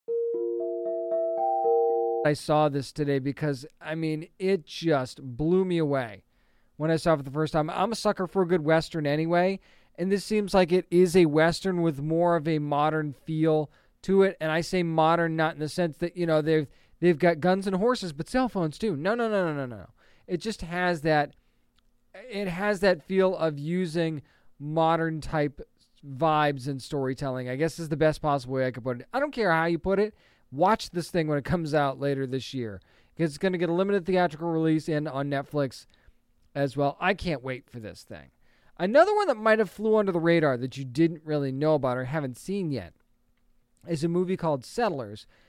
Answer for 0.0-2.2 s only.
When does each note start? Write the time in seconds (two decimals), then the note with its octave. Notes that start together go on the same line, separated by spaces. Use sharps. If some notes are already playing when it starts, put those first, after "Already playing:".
0.08 A#4
0.34 F4
0.60 E5
0.86 E5
1.11 E5
1.38 G5
1.64 A#4
1.89 F4